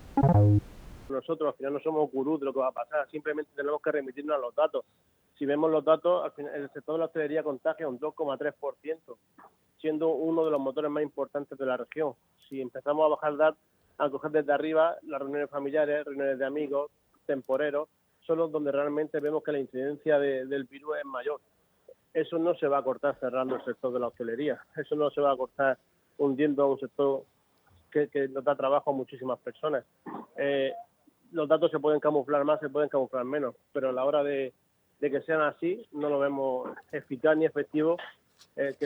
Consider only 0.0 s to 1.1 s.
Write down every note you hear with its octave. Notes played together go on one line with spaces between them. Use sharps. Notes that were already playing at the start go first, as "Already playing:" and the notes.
C#4
C#3
F3
G#2